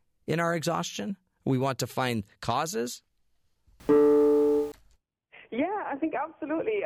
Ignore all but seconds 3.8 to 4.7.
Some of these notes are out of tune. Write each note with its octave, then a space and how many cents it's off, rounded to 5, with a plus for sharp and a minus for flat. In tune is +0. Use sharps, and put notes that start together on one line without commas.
D4 +0 A4 +0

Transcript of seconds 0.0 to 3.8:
in our exhaustion? We want to find causes.